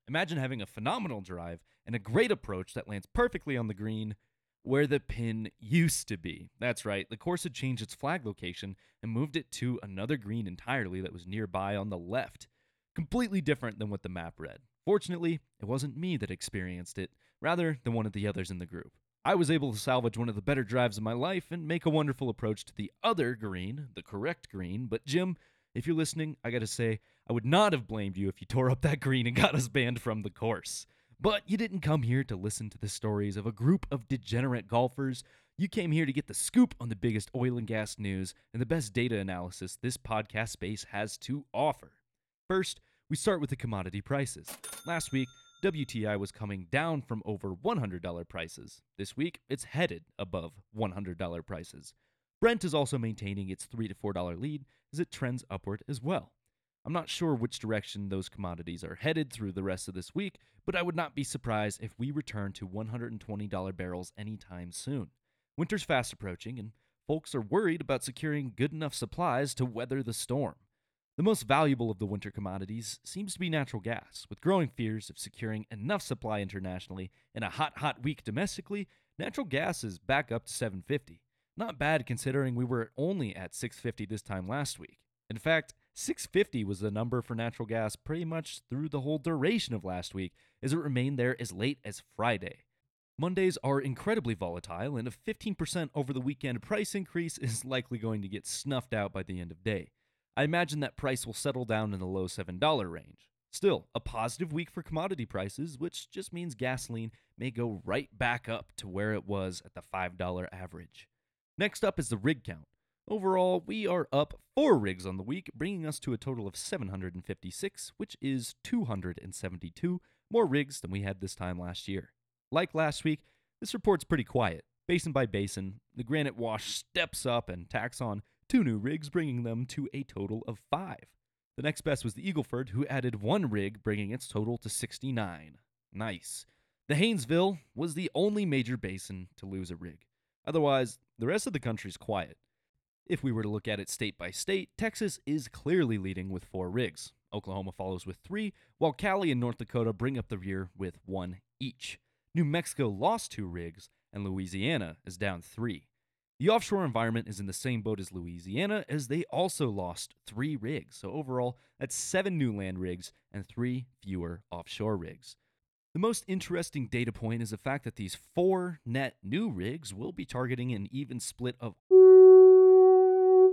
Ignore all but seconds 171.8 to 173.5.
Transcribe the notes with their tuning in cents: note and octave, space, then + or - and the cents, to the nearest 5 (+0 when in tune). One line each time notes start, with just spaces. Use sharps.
F#4 +20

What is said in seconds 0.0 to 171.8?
Imagine having a phenomenal drive and a great approach that lands perfectly on the green where the pin used to be. That's right, the course had changed its flag location and moved it to another green entirely that was nearby on the left. Completely different than what the map read. Fortunately, it wasn't me that experienced it, rather than one of the others in the group. I was able to salvage one of the better drives of my life and make a wonderful approach to the other green, the correct green, but Jim, if you're listening, I gotta say, I would not have blamed you if you tore up that green and got us banned from the course. But you didn't come here to listen to the stories of a group of degenerate golfers. You came here to get the scoop on the biggest oil and gas news and the best data analysis this podcast space has to offer. First, we start with the commodity prices. Last week, WTI was coming down from over $100 prices. This week, it's headed above $100 prices. Brent is also maintaining its 3 to $4 lead as it trends upward as well. I'm not sure which direction those commodities are headed through the rest of this week, but I would not be surprised if we return to $120 barrels anytime soon. Winter's fast approaching, and folks are worried about securing good enough supplies to weather the storm. The most valuable of the winter commodities seems to be natural gas, with growing fears of securing enough supply internationally in a hot, hot week domestically. Natural gas is back up to 750. Not bad considering we were only at 650 this time last week. In fact, 650 was the number for natural gas pretty much through the whole duration of last week, as it remained there as late as Friday. Mondays are incredibly volatile, and a 15% over the weekend price increase is likely going to get snuffed out by the end of day. I imagine that price will settle down in the low $7 range. Still, a positive week for commodity prices, which just means gasoline may go right back up to where it was at the $5 average. Next up is the rig count. Overall, we are up four rigs on the week, bringing us to a total of 756, which is 272 more rigs than we had this time last year. Like last week, this report's pretty quiet. Basin by basin, the Granite Wash steps up and tacks on two new rigs, bringing them to a total of five. The next best was the Eagle Ford, who added one rig, bringing its total to 69. Nice. The Haynesville was the only major basin to lose a rig. Otherwise, the rest of the country's quiet. If we were to look at it state by state, Texas is clearly leading with four rigs. Oklahoma follows with three, while Cali and North Dakota bring up the rear with one each. New Mexico lost two rigs, and Louisiana is down three. The offshore environment is in the same boat as Louisiana, as they also lost three rigs. So, overall, that's seven new land rigs and three fewer offshore rigs. The most interesting data point is the fact that these four net new rigs will be targeting an even split of